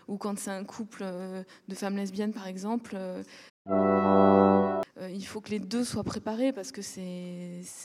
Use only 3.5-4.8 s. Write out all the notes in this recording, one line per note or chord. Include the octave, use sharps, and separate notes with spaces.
G2 F#4 B4 E5
G2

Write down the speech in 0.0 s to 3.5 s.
quand c'est un couple euh, de femmes lesbiennes par exemple, euh,